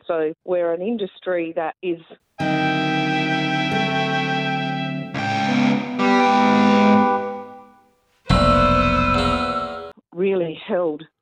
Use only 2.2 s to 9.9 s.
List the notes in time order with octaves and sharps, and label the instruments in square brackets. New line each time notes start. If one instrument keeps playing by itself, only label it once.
[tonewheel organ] D3 F#3 C4 [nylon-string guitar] D#3 [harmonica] E5 G5
[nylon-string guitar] A3
[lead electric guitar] C#2 G5 [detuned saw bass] A2
[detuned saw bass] B3
[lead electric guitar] G3 [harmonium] G4 B4
[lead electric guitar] G#2 G5
[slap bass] F1 B1 [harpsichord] A#2 A3 [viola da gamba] B3 B4 C5 [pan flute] E6
[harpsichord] E2 A#3